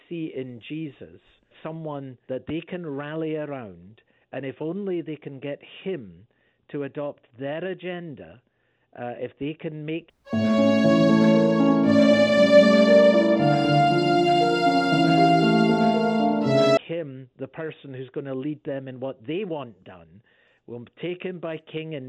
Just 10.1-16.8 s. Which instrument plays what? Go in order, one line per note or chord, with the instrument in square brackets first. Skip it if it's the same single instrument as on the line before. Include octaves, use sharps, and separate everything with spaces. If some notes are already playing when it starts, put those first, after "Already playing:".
[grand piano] A2 [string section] C#5
[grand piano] C#4
E3
A3
A#4
C#4
[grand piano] A2 [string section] D5
[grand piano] C#4
G3
A3
A#4
E4
[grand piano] D3 [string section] F5
[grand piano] D3
F3
F3
A#4
C#4
E3
G4
A3
A3
A#4
D4
[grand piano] C#3 [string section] E5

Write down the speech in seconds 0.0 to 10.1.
see in Jesus someone that they can rally around, and if only they can get him to adopt their agenda, uh, if they can make